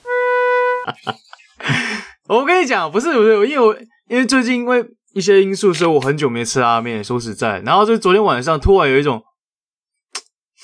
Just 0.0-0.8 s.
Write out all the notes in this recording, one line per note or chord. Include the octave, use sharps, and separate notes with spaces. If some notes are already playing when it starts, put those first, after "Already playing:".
B4